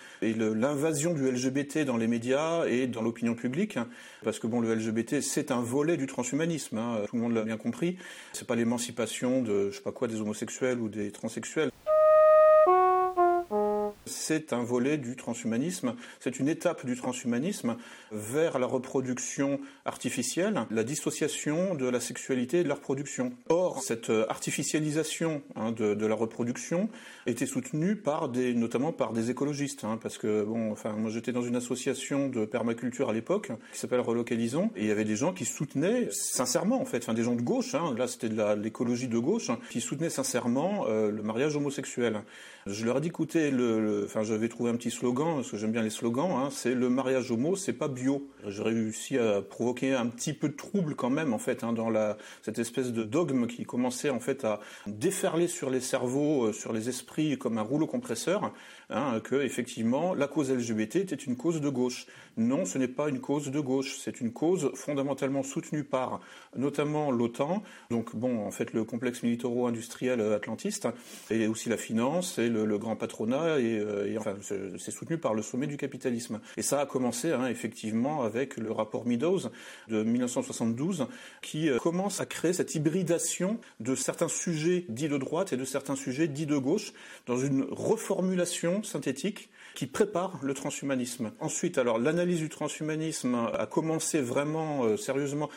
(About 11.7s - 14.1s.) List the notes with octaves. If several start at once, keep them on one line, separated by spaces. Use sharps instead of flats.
D#5
F#4
F4
G#3